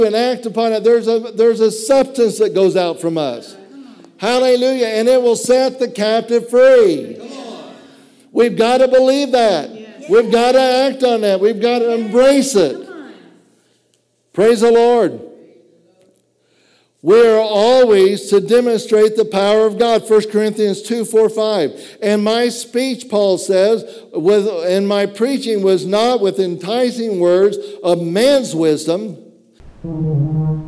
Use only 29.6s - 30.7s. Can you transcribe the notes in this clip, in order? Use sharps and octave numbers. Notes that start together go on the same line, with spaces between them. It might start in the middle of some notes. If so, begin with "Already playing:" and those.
E3
D#3
D#3
C#3
D#3
D#3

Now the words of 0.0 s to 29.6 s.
and act upon it, there's a, there's a substance that goes out from us. Hallelujah. And it will set the captive free. We've got to believe that. We've got to act on that. We've got to embrace it. Praise the Lord. We are always to demonstrate the power of God. 1 Corinthians 2 4 5. And my speech, Paul says, with, and my preaching was not with enticing words of man's wisdom.